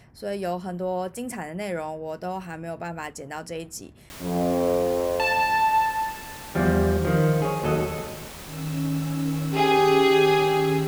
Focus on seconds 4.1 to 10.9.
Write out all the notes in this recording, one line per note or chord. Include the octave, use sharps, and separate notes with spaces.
F2
A5
E2 F3 G3
D#3 F3
G#4 C#5
D#2 A2 F#3 F#4 A4 D#5
D#3 C#4 E6
G4 G#4